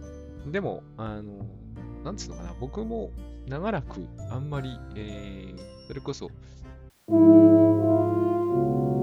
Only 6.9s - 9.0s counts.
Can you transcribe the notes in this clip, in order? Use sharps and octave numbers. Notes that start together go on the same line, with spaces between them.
G#2 F3 E4
F4
C#2 B2 F#3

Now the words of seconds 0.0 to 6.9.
でも、あの、なんつうのかな、僕も長らくあんまり、えーそれこそ、